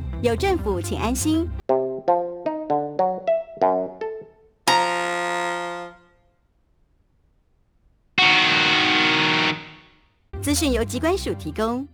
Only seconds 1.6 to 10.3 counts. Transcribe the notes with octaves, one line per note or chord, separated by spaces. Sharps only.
C3
F3
D#4
D3
F#3
E5
F#2
A4
F3 A#5
D#3 F#4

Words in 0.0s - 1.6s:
有政府，请安心。